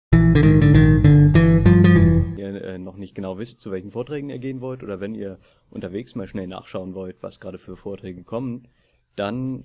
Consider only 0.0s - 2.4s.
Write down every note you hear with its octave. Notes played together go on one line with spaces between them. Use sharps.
A#1 E3
D3
G#2 D#3
D3
A#1 D#3
G1 D3
G1 E3
G2 F3
F3
F1 E3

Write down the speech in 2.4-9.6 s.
ihr äh, noch nicht genau wisst, zu welchen Vorträgen ihr gehen wollt, oder wenn ihr unterwegs mal schnell nachschauen wollt, was gerade für Vorträge kommen, dann